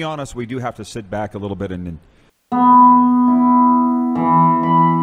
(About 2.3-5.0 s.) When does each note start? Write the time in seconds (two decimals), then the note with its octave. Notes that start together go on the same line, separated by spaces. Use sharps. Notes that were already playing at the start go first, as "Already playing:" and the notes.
2.52 B3
3.28 E4
4.15 E3
4.63 B5